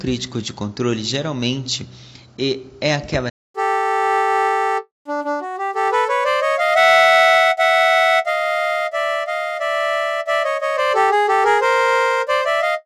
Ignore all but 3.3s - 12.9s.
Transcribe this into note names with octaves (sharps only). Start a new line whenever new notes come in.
G4 A4
D4
D4
F#4
G4
G4 A4
A4 B4
B4 C#5
C5 D5
C#5 D#5
D#5 F5
E5 F#5
E5 F#5
D#5 F5
D5 E5
D#5 F5
D5 E5
D5 E5
C#5 D#5
C#5 D#5
C5 D5
G4 A4
G#4
G4 A4
G#4 A#4
A#4 C5
C5 D5
D5 E5
D#5 F5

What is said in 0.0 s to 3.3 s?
crítico de controle geralmente é aquela